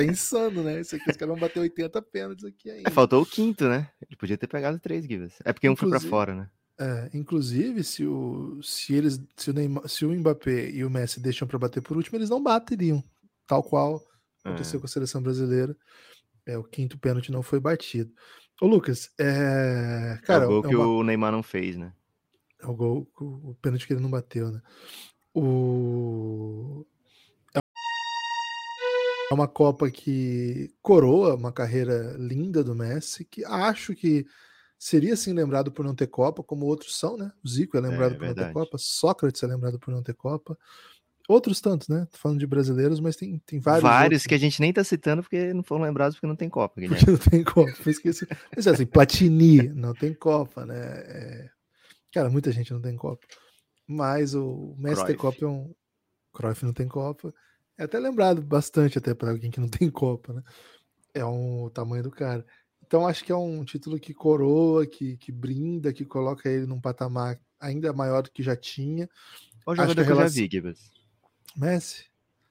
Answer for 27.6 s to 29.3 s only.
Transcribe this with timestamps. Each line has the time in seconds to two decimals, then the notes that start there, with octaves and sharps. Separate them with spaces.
27.74 A#5
28.77 B4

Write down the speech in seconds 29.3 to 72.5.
uma Copa que coroa uma carreira linda do Messi, que acho que seria sim lembrado por não ter Copa, como outros são, né? O Zico é lembrado é, por verdade. não ter Copa, Sócrates é lembrado por não ter Copa. Outros tantos, né? Tô falando de brasileiros, mas tem, tem vários. Vários outros. que a gente nem tá citando porque não foram lembrados porque não tem Copa. Guilherme. Porque não tem Copa. esqueci. Mas assim, Platini não tem Copa, né? É... Cara, muita gente não tem Copa. Mas o Messi tem Copa é um. Cruyff não tem Copa. É até lembrado bastante até para alguém que não tem Copa, né? É um o tamanho do cara. Então acho que é um título que coroa, que, que brinda, que coloca ele num patamar ainda maior do que já tinha. O jogador que, que relação... eu já vi, Gibbs. Messi?